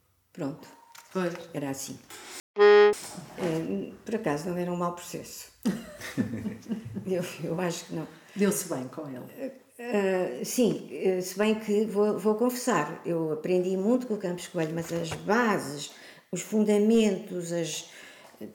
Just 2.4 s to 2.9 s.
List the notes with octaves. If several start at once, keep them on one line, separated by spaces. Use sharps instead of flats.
G#3